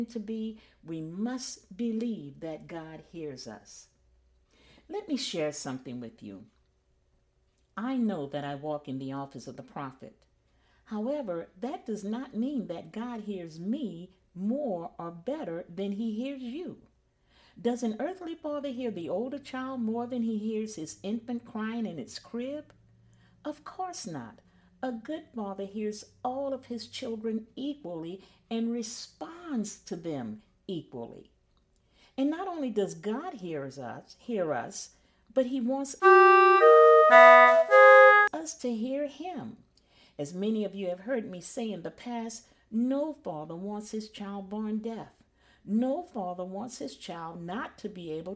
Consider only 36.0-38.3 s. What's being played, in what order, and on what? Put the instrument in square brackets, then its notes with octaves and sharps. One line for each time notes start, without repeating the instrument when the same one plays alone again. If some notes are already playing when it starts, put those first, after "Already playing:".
[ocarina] F#4 [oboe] G4
[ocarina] A#4 [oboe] D#5
[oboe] B3 [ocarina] E5
[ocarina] E5
[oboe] G#4 [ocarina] C5